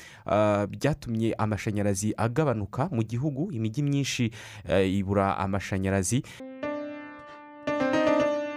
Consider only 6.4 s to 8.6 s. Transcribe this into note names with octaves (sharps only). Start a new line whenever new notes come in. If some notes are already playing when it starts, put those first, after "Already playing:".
Already playing: C4
D4
D4
C4
D#4
D4
D4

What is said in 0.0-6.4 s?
ah, byatumye amashanyarazi agabanuka mu gihugu. Imijyi myinshi eh, ibura amashanyarazi